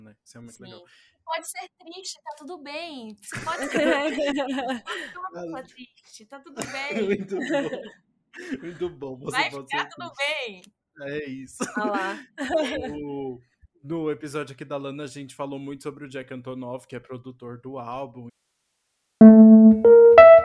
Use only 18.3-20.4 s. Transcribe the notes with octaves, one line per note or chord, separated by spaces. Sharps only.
A3
A#4
E5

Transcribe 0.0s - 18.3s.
né? Isso é muito Sim. legal. Pode ser triste, tá tudo bem. Você pode ser pessoa triste, tá tudo bem. muito bom. Muito bom. Você Vai ficar tudo bem. É isso. Olá. o, no episódio aqui da Lana, a gente falou muito sobre o Jack Antonoff, que é produtor do álbum